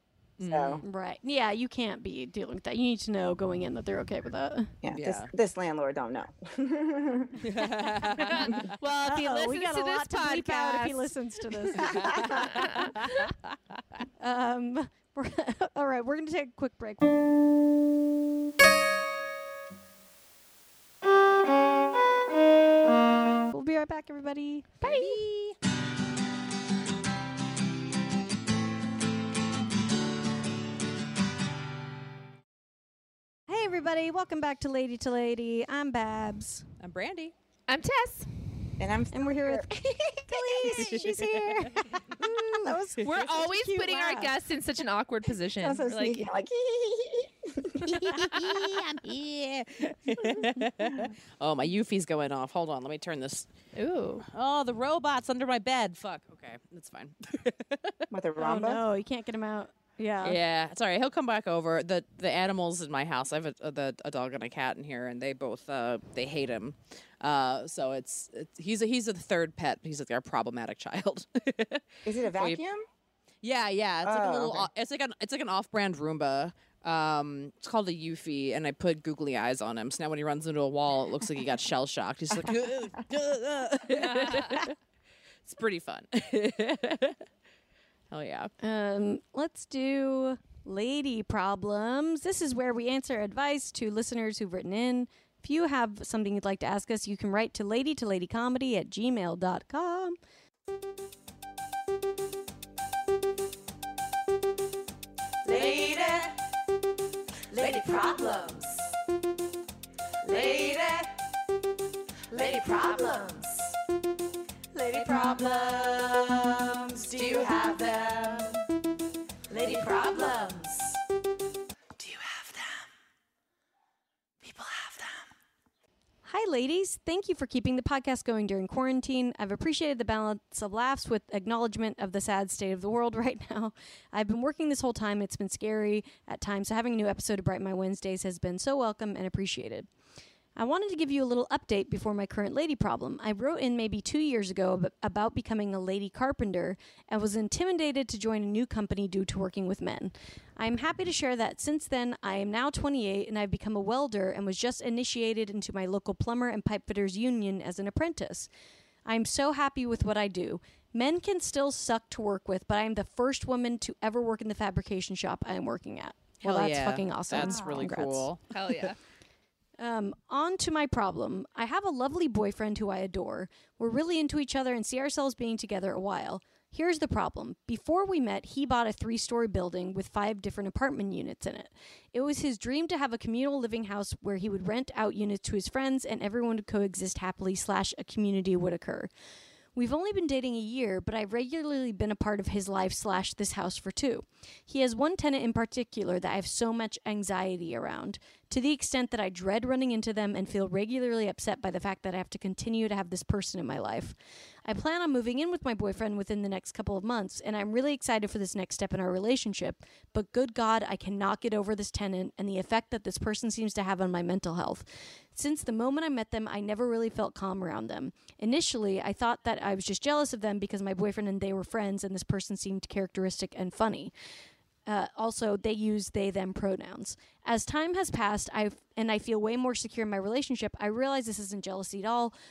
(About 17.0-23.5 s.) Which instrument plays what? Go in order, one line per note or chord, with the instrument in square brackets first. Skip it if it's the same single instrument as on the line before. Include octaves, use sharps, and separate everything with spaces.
[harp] D4
[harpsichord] C#5 D#5
[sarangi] G4
C#4
B4
D#4
A#3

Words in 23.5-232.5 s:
We'll be right back, everybody. Bye. Hey, everybody. Welcome back to Lady to Lady. I'm Babs. I'm Brandy. I'm Tess. And I'm And we're here with Calise. She's here. Mm, that was We're always cute putting our guests in such an awkward position. also We're like, like, I'm here. oh, my Eufy's going off. Hold on, let me turn this. ooh. Oh, the robot's under my bed. Fuck. Okay, that's fine. with a Oh, no. You can't get him out. Yeah. yeah, sorry. He'll come back over. the The animals in my house. I have a, a, the, a dog and a cat in here, and they both uh, they hate him. Uh, so it's, it's he's a, he's a third pet. He's like our problematic child. Is it a vacuum? Yeah, yeah. It's like a Oh, little. okay. It's like an. It's like an off-brand Roomba. Um, it's called a Eufy, and I put googly eyes on him. So now when he runs into a wall, it looks like he got shell shocked. He's like, it's pretty fun. Hell yeah! Um, let's do lady problems. This is where we answer advice to listeners who've written in. If you have something you'd like to ask us, you can write to lady to lady comedy at gmail.com. Lady, lady problems. Lady, lady problems. Lady problems. Do you have them? Lady problems. Do you have them? People have them. Hi, ladies. Thank you for keeping the podcast going during quarantine. I've appreciated the balance of laughs with acknowledgement of the sad state of the world right now. I've been working this whole time. It's been scary at times, so having a new episode to brighten my Wednesdays has been so welcome and appreciated. I wanted to give you a little update before my current lady problem. I wrote in maybe two years ago about becoming a lady carpenter and was intimidated to join a new company due to working with men. I am happy to share that since then I am now 28 and I've become a welder and was just initiated into my local plumber and pipe fitters union as an apprentice. I am so happy with what I do. Men can still suck to work with, but I am the first woman to ever work in the fabrication shop I am working at. Well, Hell that's yeah. fucking awesome. That's really Congrats. cool. Hell yeah. Um, on to my problem. I have a lovely boyfriend who I adore. We're really into each other and see ourselves being together a while. Here's the problem. Before we met, he bought a three story building with five different apartment units in it. It was his dream to have a communal living house where he would rent out units to his friends and everyone would coexist happily, slash, a community would occur. We've only been dating a year, but I've regularly been a part of his life slash this house for two. He has one tenant in particular that I have so much anxiety around, to the extent that I dread running into them and feel regularly upset by the fact that I have to continue to have this person in my life. I plan on moving in with my boyfriend within the next couple of months, and I'm really excited for this next step in our relationship. But good God, I cannot get over this tenant and the effect that this person seems to have on my mental health. Since the moment I met them, I never really felt calm around them. Initially, I thought that I was just jealous of them because my boyfriend and they were friends and this person seemed characteristic and funny. Uh, also, they use they them pronouns. As time has passed, I and I feel way more secure in my relationship. I realize this isn't jealousy at all.